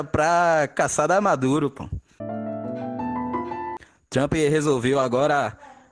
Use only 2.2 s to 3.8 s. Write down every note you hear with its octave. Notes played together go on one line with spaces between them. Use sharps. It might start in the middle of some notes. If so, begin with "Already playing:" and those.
Already playing: A2 D4 D5 E5
A3 F5
E5
B2 E5
G5
E2 A5
B5
F4 B5
A5